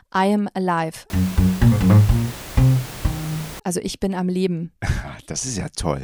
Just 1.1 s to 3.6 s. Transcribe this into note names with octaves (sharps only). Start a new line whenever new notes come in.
F#2
F#2
A#2
G#2
F#2
G#2
A#2
C3
D#3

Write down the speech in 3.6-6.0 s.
Also ich bin am Leben. Das ist ja toll.